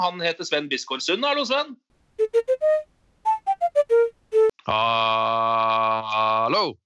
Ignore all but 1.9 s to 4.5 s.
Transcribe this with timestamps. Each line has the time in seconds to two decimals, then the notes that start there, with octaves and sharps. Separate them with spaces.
2.19 A4
2.34 A#4
2.48 C5
2.61 D#5
3.26 A5
3.47 G5
3.61 F5
3.75 D5
3.90 A#4
4.33 A4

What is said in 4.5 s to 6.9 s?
Hallo!